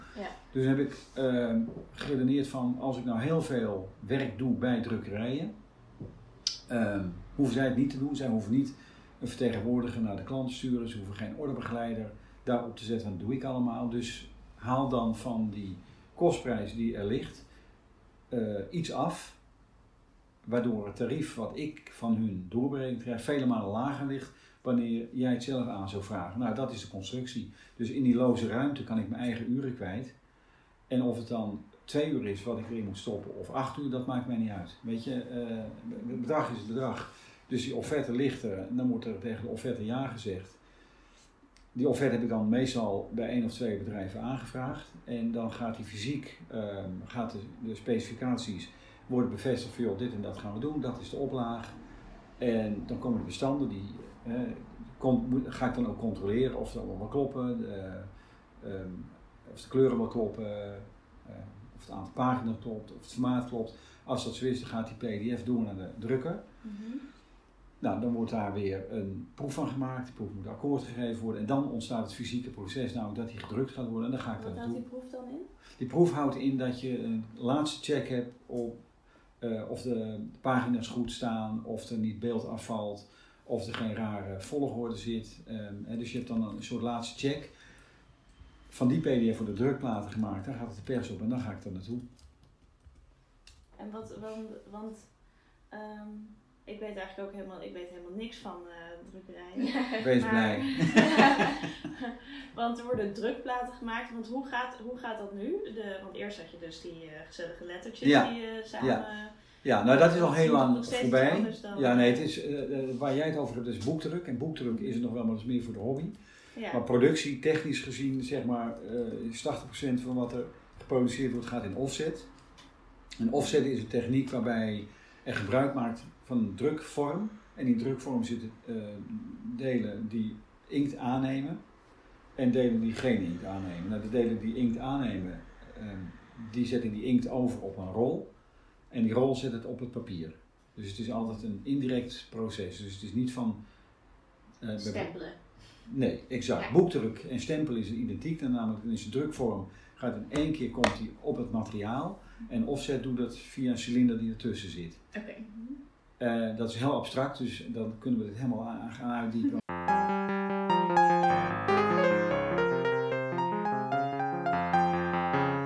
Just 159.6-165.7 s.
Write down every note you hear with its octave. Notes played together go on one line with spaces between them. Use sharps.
F2
G3 G#5
G3
G3
G3
F3 A#5
F3
G#5
F3
G5
G#1
G#1
G#3 G4
G#4
F3
C#5
C5
G#2
C#2 C#5
F3
A#4
C3
A#4
C3
C3 C5
F3
A#5
G#3
G#5
C3
C#3 F5
C#3
G5
F3
F5
F2
F3 G5
F2
F2
C#3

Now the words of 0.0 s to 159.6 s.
Ja. Dus heb ik eh, geredeneerd van, als ik nou heel veel werk doe bij drukkerijen, eh, hoeven zij het niet te doen. Zij hoeven niet een vertegenwoordiger naar de klant te sturen, ze hoeven geen orderbegeleider daarop te zetten, dat doe ik allemaal. Dus haal dan van die kostprijs die er ligt eh, iets af, waardoor het tarief wat ik van hun doorberekend krijg vele malen lager ligt wanneer jij het zelf aan zou vragen. Nou, dat is de constructie. Dus in die loze ruimte kan ik mijn eigen uren kwijt. En of het dan twee uur is wat ik erin moet stoppen of acht uur, dat maakt mij niet uit. Weet je, eh, het bedrag is het bedrag. Dus die offerte ligt er dan wordt er tegen de offerte ja gezegd. Die offerte heb ik dan meestal bij één of twee bedrijven aangevraagd. En dan gaat die fysiek, ehm, gaat de, specificaties worden bevestigd van dit en dat gaan we doen, dat is de oplaag. En dan komen de bestanden, die moet- ga ik dan ook controleren of ze allemaal kloppen, eh, ehm, of de kleuren wel kloppen, eh, of het aantal pagina's klopt, of het formaat klopt. Als dat zo is, dan gaat die PDF door naar de drukker. Mhm. Nou, dan wordt daar weer een proef van gemaakt, die proef moet akkoord gegeven worden en dan ontstaat het fysieke proces, namelijk dat die gedrukt gaat worden en dan ga ik Wat houdt die proef dan in? Die proef houdt in dat je een laatste check hebt op eh, of de pagina's goed staan, of er niet beeld afvalt, of er geen rare volgorde zit. Ehm, dus je hebt dan een soort laatste check. Van die PDF voor de drukplaten gemaakt, dan gaat het de pers op en dan ga ik er naartoe. En wat, want, want ehm, ik weet eigenlijk ook helemaal, ik weet helemaal niks van eh drukkerijen. Wees Maar- blij. want er worden drukplaten gemaakt. Want hoe gaat, hoe gaat dat nu? De, want eerst had je dus die eh, gezellige lettertjes Ja. die je samen... Ja. Ja, nou dat is al heel lang voorbij. Ja, nee, het is, eh, eh, waar jij het over hebt is boekdruk. En boekdruk is het nog wel, maar is meer voor de hobby. Ja. Maar productie, technisch gezien, zeg maar, eh, is 80% van wat er geproduceerd wordt gaat in offset. En offset is een techniek waarbij er gebruik maakt van een drukvorm. En in drukvorm zitten eh, delen die inkt aannemen en delen die geen inkt aannemen. Nou, de delen die inkt aannemen, eh, die zetten die inkt over op een rol. En die rol zet het op het papier. Dus het is altijd een indirect proces. Dus het is niet van... eh, Stempelen. Nee, exact. Ja. Boekdruk en stempel is identiek. Dan namelijk in zijn drukvorm gaat in één keer komt die op het materiaal. En offset doet dat via een cilinder die ertussen zit. Oké. Eh, dat is heel abstract, dus dan kunnen we het helemaal aan- gaan uitdiepen.